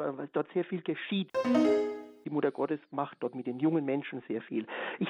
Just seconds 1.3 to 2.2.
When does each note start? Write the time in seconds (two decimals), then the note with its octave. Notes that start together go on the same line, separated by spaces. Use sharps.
1.34 C5
1.45 B3
1.55 D#4
1.65 G#4